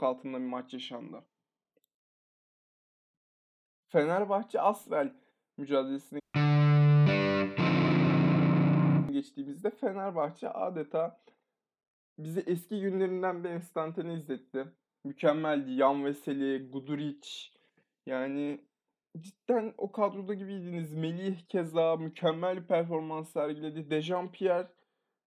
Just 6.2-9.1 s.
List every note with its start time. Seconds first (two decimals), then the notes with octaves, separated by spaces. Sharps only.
6.36 D3
7.06 G3 D4
7.58 D3 F3 F#3 C4 D#4